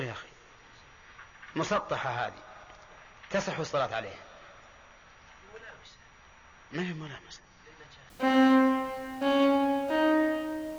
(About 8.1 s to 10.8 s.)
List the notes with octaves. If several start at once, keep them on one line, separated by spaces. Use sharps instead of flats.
C4
C#4
D#4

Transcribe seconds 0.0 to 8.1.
يا أخي. مسطحة هذه. تصح الصلاة عليها. ما هي ملامسة؟